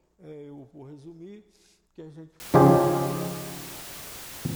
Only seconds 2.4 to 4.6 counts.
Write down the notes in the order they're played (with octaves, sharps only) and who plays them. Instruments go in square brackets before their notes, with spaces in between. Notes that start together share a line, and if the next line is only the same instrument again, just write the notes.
[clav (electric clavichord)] C#3 F3 D#4 F4 G4 G#4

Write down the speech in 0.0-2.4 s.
é, eu vou resumir, que a gente